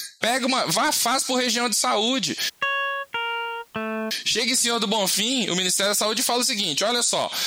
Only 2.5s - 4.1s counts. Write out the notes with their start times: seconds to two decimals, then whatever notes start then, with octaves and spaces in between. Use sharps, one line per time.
2.62 C#5
3.14 A#4
3.76 A3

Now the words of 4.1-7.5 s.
Chega em Senhor do Bonfim, o Ministério da Saúde fala o seguinte: olha só,